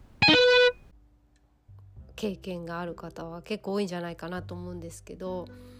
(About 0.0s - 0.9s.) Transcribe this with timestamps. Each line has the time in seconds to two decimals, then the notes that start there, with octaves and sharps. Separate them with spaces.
0.23 G#5
0.28 D#4
0.33 B4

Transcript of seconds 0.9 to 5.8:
経験がある方は結構多いんじゃないかなと思うんですけど